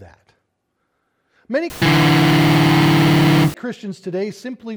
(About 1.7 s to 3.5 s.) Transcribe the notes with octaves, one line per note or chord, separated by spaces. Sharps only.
D3 E3